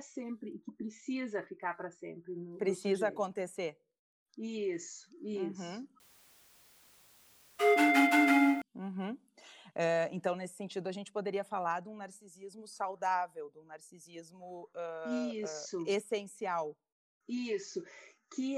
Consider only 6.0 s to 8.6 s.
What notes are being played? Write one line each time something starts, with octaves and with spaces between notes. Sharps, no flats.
G#4 F5
D4
C#4
D4
C#4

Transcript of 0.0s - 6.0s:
sempre e que precisa ficar para sempre. No, precisa no acontecer. Isso, isso.